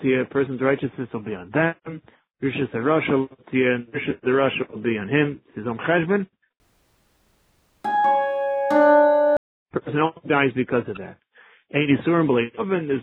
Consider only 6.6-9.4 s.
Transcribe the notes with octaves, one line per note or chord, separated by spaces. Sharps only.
G#5
C#5
D4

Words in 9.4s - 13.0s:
person only dies because of that. There's